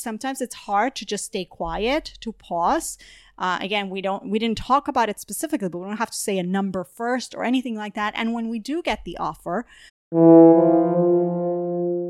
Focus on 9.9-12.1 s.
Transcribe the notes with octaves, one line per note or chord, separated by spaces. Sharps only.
E3
F3
F3